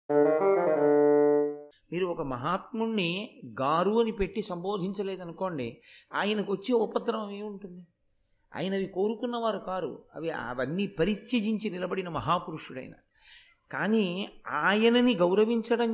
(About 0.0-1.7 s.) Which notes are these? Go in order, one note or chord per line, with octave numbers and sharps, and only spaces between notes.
D3
D#3
G3
F3
D#3
D3